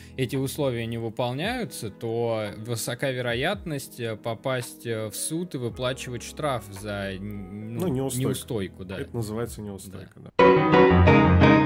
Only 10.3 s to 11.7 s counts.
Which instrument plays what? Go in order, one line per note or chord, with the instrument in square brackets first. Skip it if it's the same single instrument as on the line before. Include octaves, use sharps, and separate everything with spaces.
[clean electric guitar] F#3 C#4 F#4 B4
D#3
F#3 C#4 F#4 B4
F2
C#3 G#3 D#4 A#4
F2
C#3 G#3 D#4 A#4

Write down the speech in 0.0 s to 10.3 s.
эти условия не выполняются, то высока вероятность э, попасть э, в суд и выплачивать штраф за ну, ну, неустойку. неустойку, да. Это называется неустойка, да.